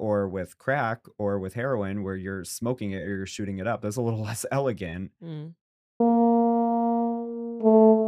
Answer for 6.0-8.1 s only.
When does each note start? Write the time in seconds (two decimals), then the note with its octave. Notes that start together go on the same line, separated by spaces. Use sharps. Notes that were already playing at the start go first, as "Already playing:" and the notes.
Already playing: A#3
7.63 A3